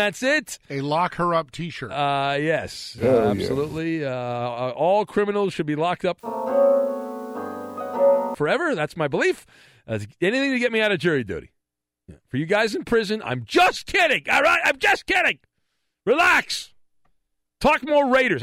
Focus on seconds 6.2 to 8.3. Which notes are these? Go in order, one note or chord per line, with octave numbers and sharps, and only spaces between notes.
C3 A3 A#3
B3 C4 F#4 C#5
G2 G#4 G5
D#5 F#5
F#3 A#3 B3 A4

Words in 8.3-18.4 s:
forever. That's my belief. Uh, anything to get me out of jury duty. Yeah. For you guys in prison, I'm just kidding. All right, I'm just kidding. Relax. Talk more Raiders.